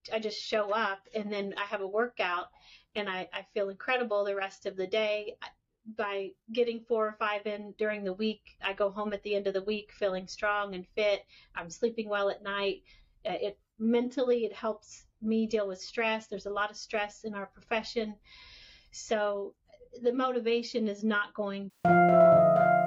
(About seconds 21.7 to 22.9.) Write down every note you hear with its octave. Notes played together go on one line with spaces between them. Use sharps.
F3 F5
E5
E5
D3 D#5
F5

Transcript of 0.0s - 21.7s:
I just show up and then I have a workout and I, I feel incredible the rest of the day. By getting four or five in during the week, I go home at the end of the week feeling strong and fit. I'm sleeping well at night. Uh, it mentally it helps me deal with stress. There's a lot of stress in our profession. So the motivation is not going